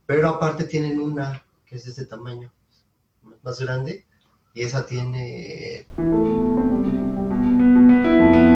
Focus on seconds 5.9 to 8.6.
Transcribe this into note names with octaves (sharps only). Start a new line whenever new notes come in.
E3
A3
B2
B2
C4
G3
C3
C3
G3
B2
B2
B3
B2
B3
E4
F2
B3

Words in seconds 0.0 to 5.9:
Pero aparte tienen una que es de este tamaño, más grande, y esa tiene